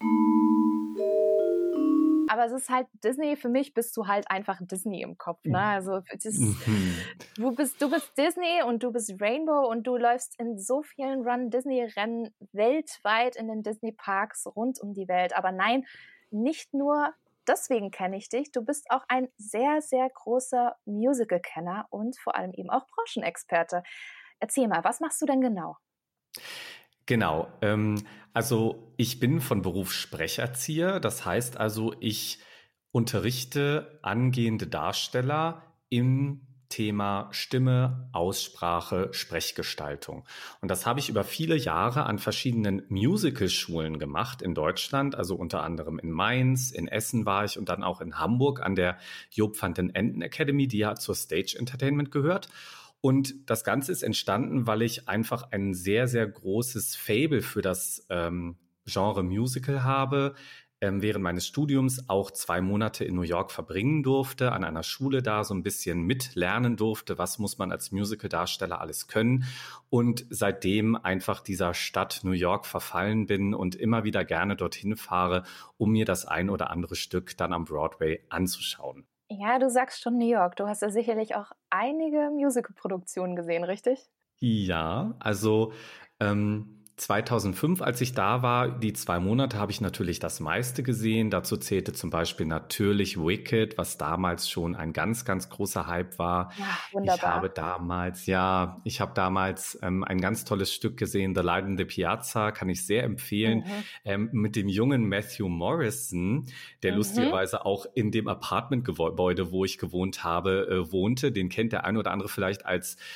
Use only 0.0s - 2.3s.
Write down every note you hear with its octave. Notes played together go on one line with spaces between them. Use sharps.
A3 A#3 D#4 A5 B5
G4 A4 D#5
F4
C#4 D#4